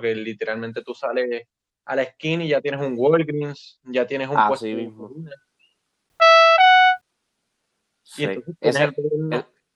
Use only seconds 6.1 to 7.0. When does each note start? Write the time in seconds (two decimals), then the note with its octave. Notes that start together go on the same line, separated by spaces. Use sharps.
6.21 E5
6.58 F#5